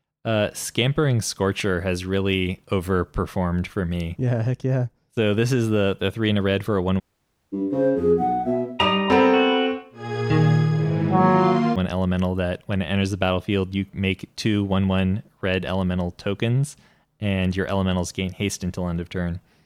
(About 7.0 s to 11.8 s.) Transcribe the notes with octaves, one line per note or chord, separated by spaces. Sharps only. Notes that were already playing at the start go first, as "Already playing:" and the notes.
G2
C#3 C5
F2 G#4
B1 F#5
B2 E5
G3 D#4 A#5 D#6
B3 C4 A4 A#4
F#4
A#2 G#4 G#6
D#3
G#2 E3
F#3 A#3 F4 C6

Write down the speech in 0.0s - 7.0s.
Uh, Scampering Scorcher has really overperformed for me. yeah, heck yeah, So this is the the three in a red for a one